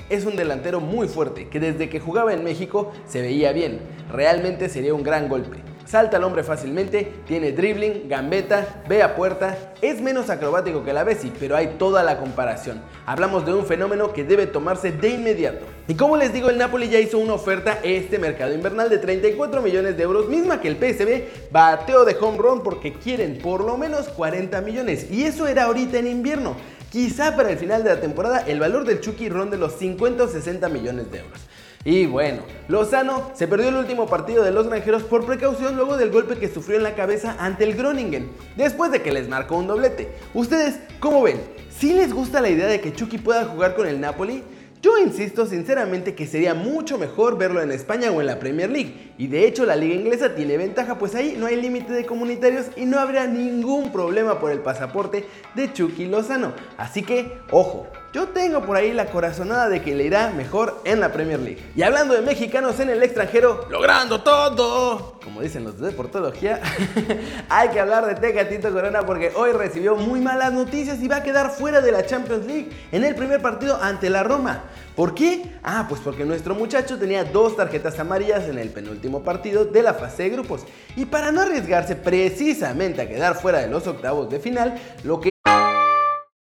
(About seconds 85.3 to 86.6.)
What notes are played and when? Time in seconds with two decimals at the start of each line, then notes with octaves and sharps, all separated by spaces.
85.46 G#2 G#4 D5 D6 C7